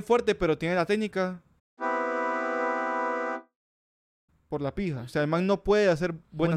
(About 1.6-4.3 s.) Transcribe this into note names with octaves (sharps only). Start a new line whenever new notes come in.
B3 C4 E4 G4 B4